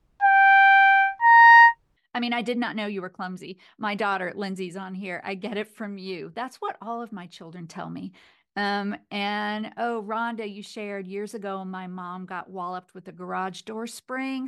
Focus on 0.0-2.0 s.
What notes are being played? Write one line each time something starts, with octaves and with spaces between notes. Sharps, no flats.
G5
A#5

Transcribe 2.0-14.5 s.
I mean, I did not know you were clumsy. My daughter, Lindsay's on here. I get it from you. That's what all of my children tell me. Um, and oh, Rhonda, you shared years ago, my mom got walloped with a garage door spring.